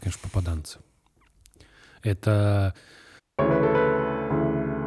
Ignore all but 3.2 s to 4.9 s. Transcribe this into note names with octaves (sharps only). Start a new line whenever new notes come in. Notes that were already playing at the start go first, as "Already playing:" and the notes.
D2 C#3 E3 C#5
B4
A4
B4
D2 C#3 E3